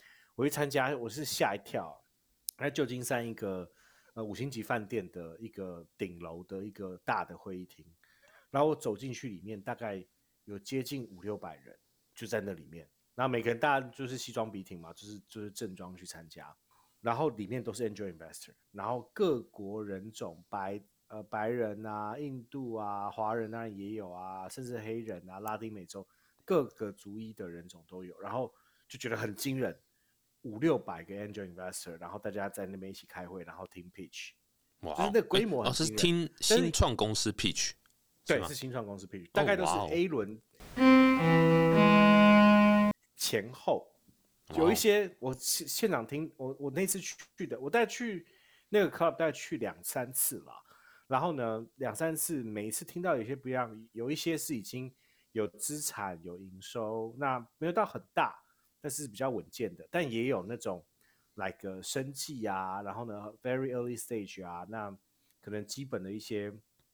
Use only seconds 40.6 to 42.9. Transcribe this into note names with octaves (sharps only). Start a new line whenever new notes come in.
C4
E3
G#3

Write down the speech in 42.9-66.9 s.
前后，有一些我现现场听，我我那次去的，我带去 那个 club 带去两三次了。然后呢，两三次，每一次听到有些不一样，有一些是已经有资产、有营收，那没有到很大，但是比较稳健的。但也有那种，like 生计啊，然后呢，very early stage 啊，那 可能基本的一些